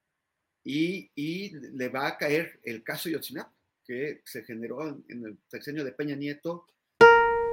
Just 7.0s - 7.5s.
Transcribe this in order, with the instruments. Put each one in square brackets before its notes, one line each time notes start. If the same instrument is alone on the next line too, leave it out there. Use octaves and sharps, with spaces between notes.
[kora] A#4